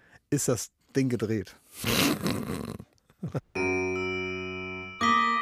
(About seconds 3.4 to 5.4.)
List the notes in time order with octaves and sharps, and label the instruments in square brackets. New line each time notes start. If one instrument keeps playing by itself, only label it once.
[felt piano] F#2 F#3 [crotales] D7 D#7
[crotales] E6
[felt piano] A#3 [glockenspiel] D6 B6 [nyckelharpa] D#6 [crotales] A#6 G7